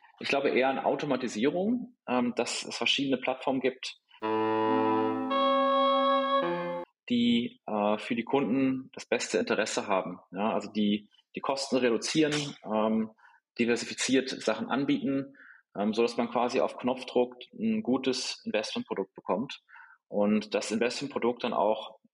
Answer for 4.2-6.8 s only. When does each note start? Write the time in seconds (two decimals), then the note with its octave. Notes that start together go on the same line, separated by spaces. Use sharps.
4.23 A2
4.64 C4
5.31 C#5
6.42 F3